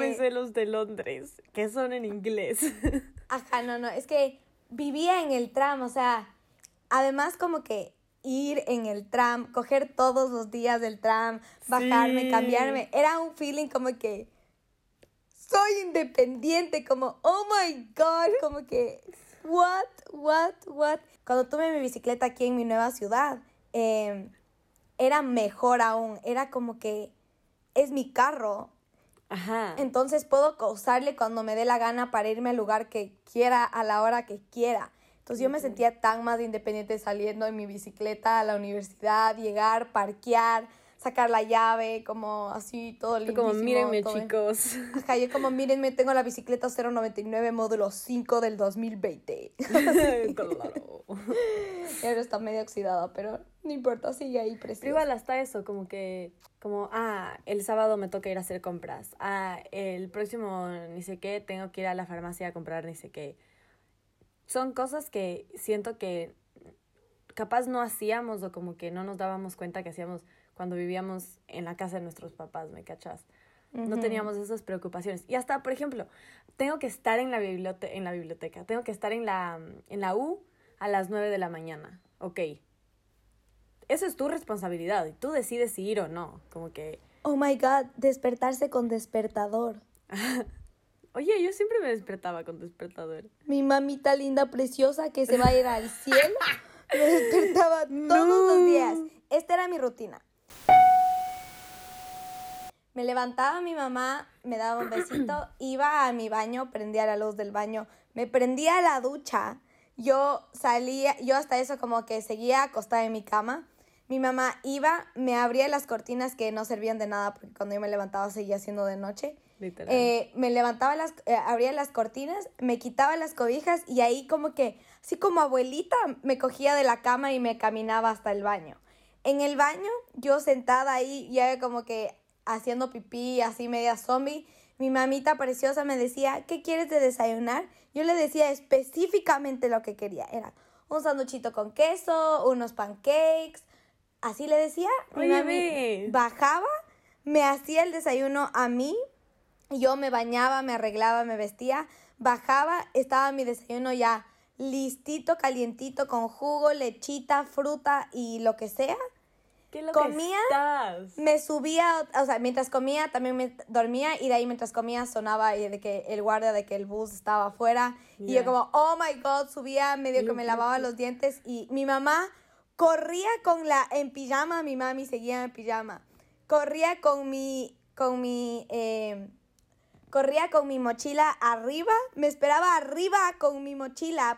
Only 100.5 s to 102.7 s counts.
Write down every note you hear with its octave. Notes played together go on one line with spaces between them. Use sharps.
F#5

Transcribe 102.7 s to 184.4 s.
Me levantaba mi mamá, me daba un besito, iba a mi baño, prendía la luz del baño, me prendía la ducha, yo salía, yo hasta eso como que seguía acostada en mi cama. Mi mamá iba, me abría las cortinas que no servían de nada porque cuando yo me levantaba seguía siendo de noche. Literal. Eh, me levantaba las, eh, abría las cortinas, me quitaba las cobijas y ahí como que, así como abuelita, me cogía de la cama y me caminaba hasta el baño. En el baño, yo sentada ahí, ya como que haciendo pipí, así media zombie, mi mamita preciosa me decía, ¿qué quieres de desayunar? Yo le decía específicamente lo que quería. Era un sanduchito con queso, unos pancakes. Así le decía. Mi mami bajaba, me hacía el desayuno a mí. Yo me bañaba, me arreglaba, me vestía. Bajaba, estaba mi desayuno ya listito, calientito, con jugo, lechita, fruta y lo que sea. ¿Qué lo comía, que estás? Me subía, o sea, mientras comía también me dormía y de ahí mientras comía sonaba y de que el guardia de que el bus estaba afuera y Ya. yo como, oh my god, subía medio que me lavaba los dientes y mi mamá corría con la, en pijama, mi mami seguía en pijama, corría con mi, con mi, eh, corría con mi mochila arriba, me esperaba arriba con mi mochila